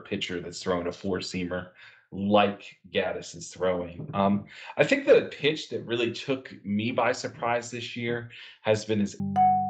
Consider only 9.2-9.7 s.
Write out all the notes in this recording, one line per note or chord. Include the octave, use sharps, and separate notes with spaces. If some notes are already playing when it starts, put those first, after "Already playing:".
Already playing: G2 D3 G3
F#5